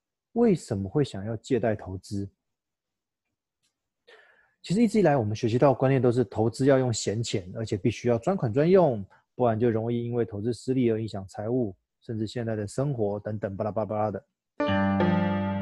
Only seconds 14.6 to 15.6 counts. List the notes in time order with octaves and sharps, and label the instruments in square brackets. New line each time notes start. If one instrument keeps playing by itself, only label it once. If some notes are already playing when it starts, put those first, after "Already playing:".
Already playing: [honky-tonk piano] D4
[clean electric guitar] G2
[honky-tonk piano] F3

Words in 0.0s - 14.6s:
为什么会想要借贷投资？其实一直以来，我们学习到观念都是投资要用闲钱，而且必须要专款专用，不然就容易因为投资失利而影响财务，甚至现在的生活等等巴拉巴拉巴拉的。